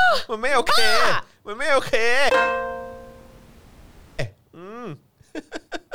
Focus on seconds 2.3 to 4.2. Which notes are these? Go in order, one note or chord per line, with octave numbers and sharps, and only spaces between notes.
A#3 C5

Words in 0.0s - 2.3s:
มันไม่โอเคบ้ามันไม่โอเค